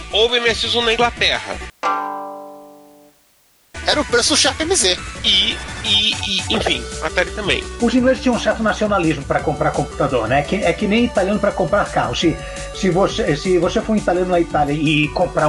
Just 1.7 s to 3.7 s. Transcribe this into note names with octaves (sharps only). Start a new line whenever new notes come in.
D3 G3